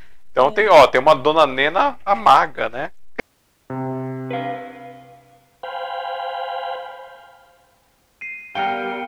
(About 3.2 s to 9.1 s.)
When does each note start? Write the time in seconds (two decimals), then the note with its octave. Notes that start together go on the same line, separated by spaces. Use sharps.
3.70 C3
4.31 B4 F5
5.63 C5 F5 G5 G#5 B5
8.21 C7 D#7
8.55 G3 B3 A#4 F5 G5 F6 C#7 G7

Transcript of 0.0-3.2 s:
então é. tem, ó, tem uma Dona Nena a maga, né?